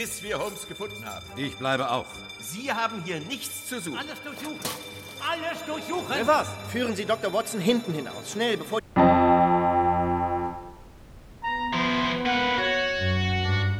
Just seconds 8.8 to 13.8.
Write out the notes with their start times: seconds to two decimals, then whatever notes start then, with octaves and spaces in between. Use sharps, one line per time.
8.96 F2 C4 D#5 A5
11.43 B3 A#5
11.73 F3 E4 C5
12.25 A#3 B4 F#5
12.57 F#4 C#5
12.98 F#2
13.44 G2 D4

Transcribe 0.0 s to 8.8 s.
bis wir Holmes gefunden haben. Ich bleibe auch. Sie haben hier nichts zu suchen. Alles durchsuchen. Alles durchsuchen. Rivers, führen Sie Dr. Watson hinten hinaus. Schnell, bevor